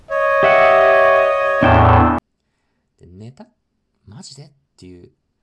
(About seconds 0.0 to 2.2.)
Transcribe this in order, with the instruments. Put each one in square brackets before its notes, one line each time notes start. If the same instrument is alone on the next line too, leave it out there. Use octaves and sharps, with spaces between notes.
[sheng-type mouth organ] C#5 [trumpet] D#5
[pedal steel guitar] G4 E5 F#5
[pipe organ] E2 A2 [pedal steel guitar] D4 G5 A5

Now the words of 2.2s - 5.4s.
で、ネタ？マジでっていう